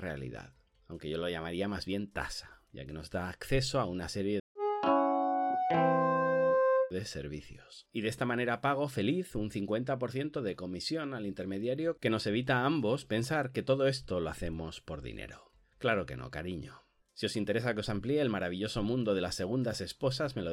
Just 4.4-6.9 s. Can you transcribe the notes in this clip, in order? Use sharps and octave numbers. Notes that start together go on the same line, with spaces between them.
G#4
C#4 E4 F#5
E3 C4 C5